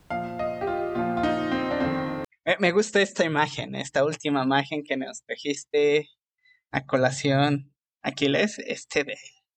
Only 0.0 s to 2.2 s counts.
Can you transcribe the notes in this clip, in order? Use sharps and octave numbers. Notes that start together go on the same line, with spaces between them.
A#2 F3 F5
D#5
G4
F4
A#2 F3 F4
F4
D#4
C4
D4
F2 D#3 C4